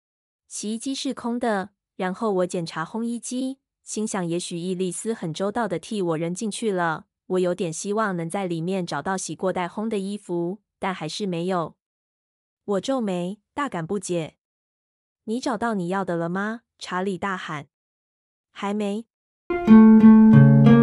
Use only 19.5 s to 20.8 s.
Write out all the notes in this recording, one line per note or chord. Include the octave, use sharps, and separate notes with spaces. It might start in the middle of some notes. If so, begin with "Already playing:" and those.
Already playing: F4 F5
A3
A3
C#3
A#3